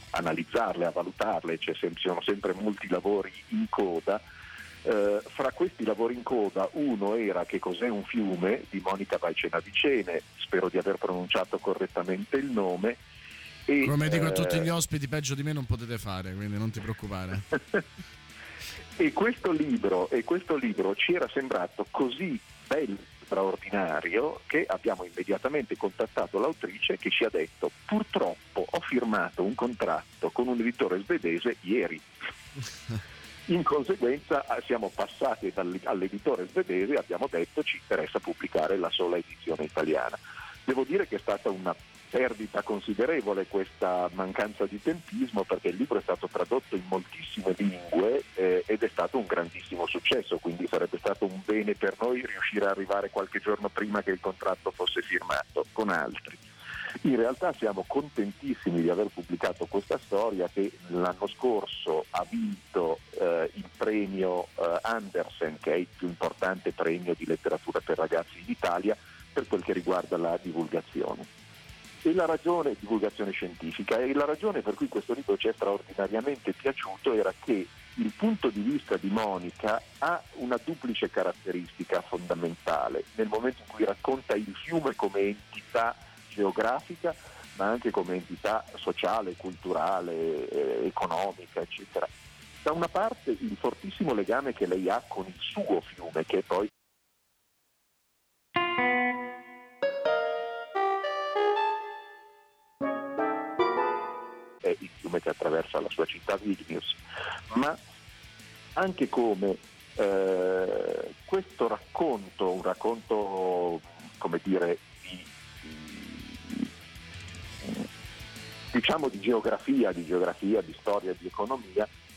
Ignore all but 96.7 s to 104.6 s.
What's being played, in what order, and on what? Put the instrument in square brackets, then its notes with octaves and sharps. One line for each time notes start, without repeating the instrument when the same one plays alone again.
[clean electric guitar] F4
B3
[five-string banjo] C#5
[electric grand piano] A#4 F5 [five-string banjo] D#5
[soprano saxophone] G4
D5
G#4
A5
[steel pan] C#4 C#5 D#5
D#4 A4 D5 E5 G5
F4 F#4 A#4 B5 D6
G#4 B4 A5